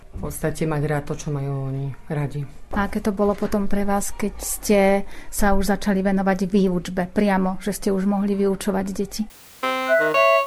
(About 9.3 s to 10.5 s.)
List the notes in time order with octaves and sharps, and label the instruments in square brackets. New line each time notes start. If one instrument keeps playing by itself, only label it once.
[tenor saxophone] C4
[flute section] E5 F#6
[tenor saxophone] D#3
[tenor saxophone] C#5 [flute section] E5